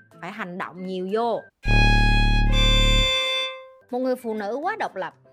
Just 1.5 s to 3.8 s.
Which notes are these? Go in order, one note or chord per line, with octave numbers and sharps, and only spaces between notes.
D1 G#5
C5 D6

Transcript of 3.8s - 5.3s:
Một người phụ nữ quá độc lập